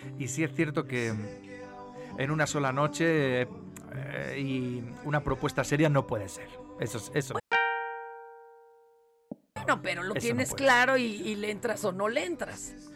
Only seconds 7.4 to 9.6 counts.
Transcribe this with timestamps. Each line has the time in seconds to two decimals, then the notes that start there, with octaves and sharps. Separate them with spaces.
7.52 A#4 G5 A#5